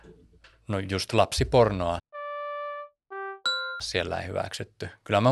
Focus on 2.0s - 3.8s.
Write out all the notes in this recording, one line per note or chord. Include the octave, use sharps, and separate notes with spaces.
D5
G4
C5 F6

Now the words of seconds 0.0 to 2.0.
no just lapsipornoa